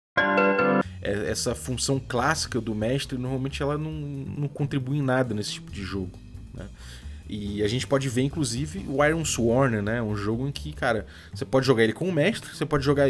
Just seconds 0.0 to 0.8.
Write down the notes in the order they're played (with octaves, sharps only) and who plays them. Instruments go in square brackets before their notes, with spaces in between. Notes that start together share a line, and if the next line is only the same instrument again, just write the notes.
[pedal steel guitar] G3 D4 F4 [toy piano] D5
[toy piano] B4
[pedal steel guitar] D3 G3 C4 F4 [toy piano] B4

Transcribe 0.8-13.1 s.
É, essa função clássica do mestre, normalmente, ela não, não contribui em nada nesse tipo de jogo. Né? E a gente pode ver, inclusive, o Iron Sworn, né? Um jogo em que, cara, você pode jogar ele com o mestre, você pode jogar